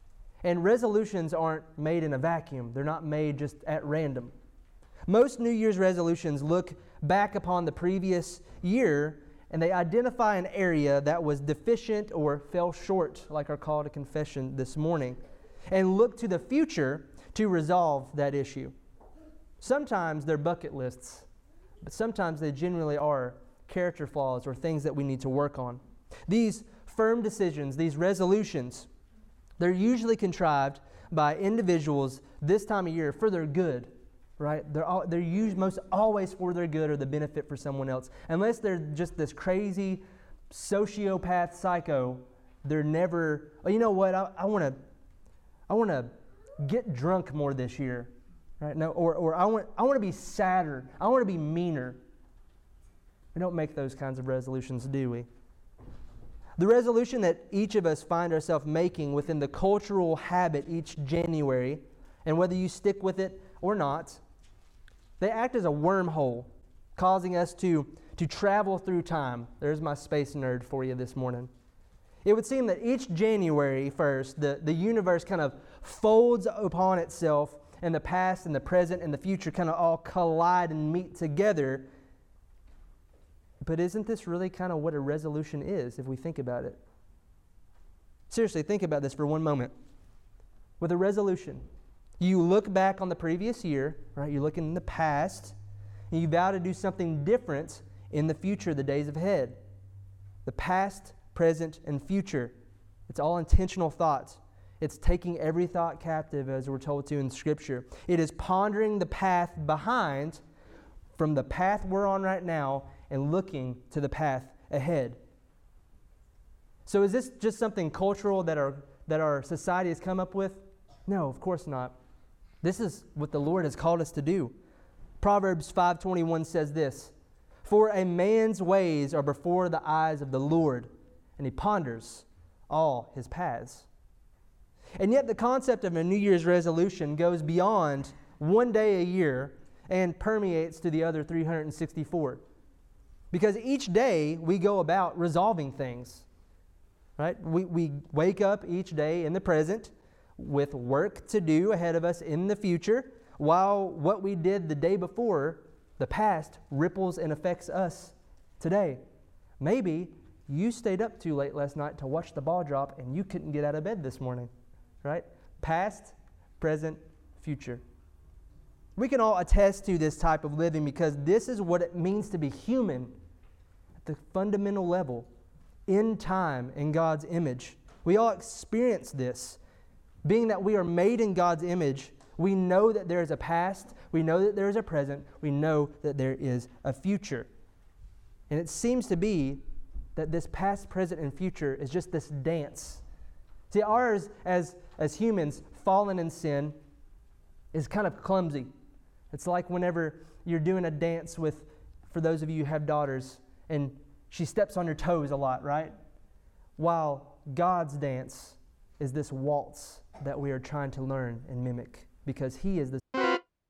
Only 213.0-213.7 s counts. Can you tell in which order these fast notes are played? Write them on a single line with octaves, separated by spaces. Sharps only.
C4 F#4 B4 F4